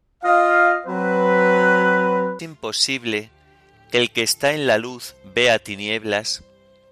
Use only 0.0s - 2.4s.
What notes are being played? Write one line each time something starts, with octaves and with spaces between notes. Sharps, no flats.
F4 D#5 F5
F#3 C4 B4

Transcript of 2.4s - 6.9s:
imposible que el que está en la luz vea tinieblas,